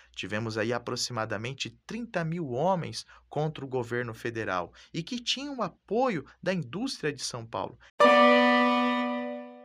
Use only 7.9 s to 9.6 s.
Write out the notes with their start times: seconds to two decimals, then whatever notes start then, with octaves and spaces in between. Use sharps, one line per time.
8.00 B3 D5 D6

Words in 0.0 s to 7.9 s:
Tivemos aí aproximadamente 30 mil homens contra o governo federal e que tinham apoio da indústria de São Paulo.